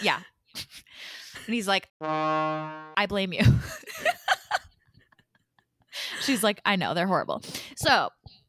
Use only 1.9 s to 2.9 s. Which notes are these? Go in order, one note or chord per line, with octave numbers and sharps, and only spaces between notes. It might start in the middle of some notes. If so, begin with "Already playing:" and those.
D#3